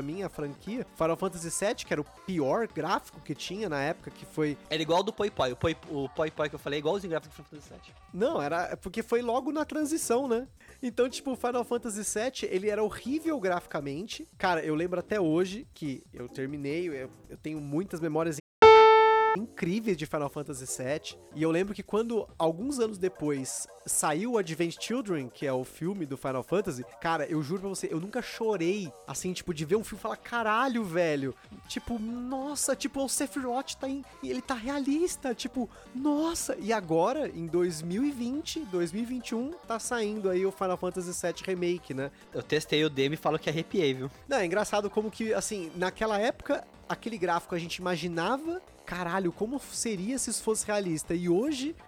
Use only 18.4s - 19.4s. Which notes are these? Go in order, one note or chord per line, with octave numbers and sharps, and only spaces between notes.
A4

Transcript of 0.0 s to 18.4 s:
mim, a franquia, Final Fantasy VII, que era o pior gráfico que tinha na época, que foi Era igual do Poi Poi. O Poi o Poi, Poi que eu falei é igualzinho gráfico do Final Fantasy VII. Não, era é porque foi logo na transição, né? Então, tipo, o Final Fantasy VII, ele era horrível graficamente. Cara, eu lembro até hoje que eu terminei, eu, eu tenho muitas memórias